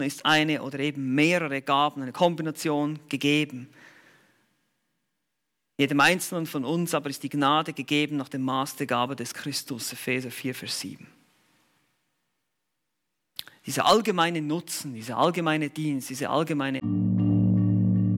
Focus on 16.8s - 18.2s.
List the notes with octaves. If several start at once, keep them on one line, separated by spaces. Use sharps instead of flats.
A2 F#3 A#3 D4
A2 F#3 A#3 D4
A2 F#3 A#3 D4
A2 F#3 A#3 D4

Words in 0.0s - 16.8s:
ist eine oder eben mehrere Gaben, eine Kombination gegeben. Jedem Einzelnen von uns aber ist die Gnade gegeben nach dem Maß der Gabe des Christus, Epheser 4, Vers 7. Dieser allgemeine Nutzen, dieser allgemeine Dienst, diese allgemeine